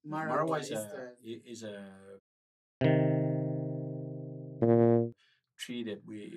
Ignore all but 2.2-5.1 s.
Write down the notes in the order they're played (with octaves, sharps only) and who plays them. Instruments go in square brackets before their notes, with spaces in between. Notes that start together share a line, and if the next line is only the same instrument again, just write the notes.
[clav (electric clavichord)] C3 D#3
[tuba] A#2